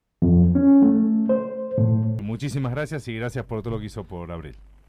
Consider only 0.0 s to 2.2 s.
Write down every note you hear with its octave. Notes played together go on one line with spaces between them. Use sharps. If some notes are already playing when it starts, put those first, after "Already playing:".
F2
C#4
A3
C5
A2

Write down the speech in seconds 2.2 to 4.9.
Muchísimas gracias y gracias por todo lo que hizo por Abril.